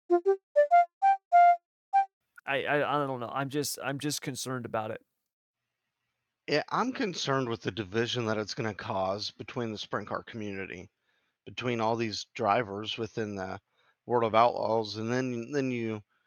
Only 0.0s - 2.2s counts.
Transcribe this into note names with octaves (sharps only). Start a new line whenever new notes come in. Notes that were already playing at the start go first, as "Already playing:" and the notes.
F4
G4
D5
F5
G5
F5
G5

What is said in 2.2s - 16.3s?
I I I don't know. I'm just I'm just concerned about it. Yeah, I'm concerned with the division that it's going to cause between the sprint car community, between all these drivers within the World of Outlaws, and then then you